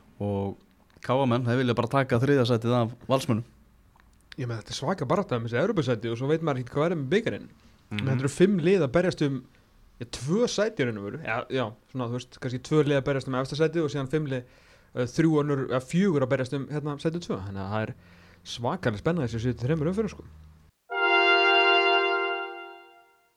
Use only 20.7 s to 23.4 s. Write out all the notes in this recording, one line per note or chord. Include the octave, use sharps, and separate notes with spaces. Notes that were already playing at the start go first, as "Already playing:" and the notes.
F4 G4 A#4 F5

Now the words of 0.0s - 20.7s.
og Káamenn, þeir vilja bara taka þriðasætið af valsmönnum ég með þetta svaka barata með þessi Europasæti og svo veit maður ekki hvað er með byggarinn Mhm. mm. þetta eru fimm lið að berjast um já, tvö sæti raun og veru já, já, svona þú veist, kannski tvö lið að berjast um efsta sæti og síðan fimm lið uh, þrjú önnur, eða fjögur að berjast um hérna sæti tvö, þannig að það er svakalega spennað þessi séu þreymur umfyrir sko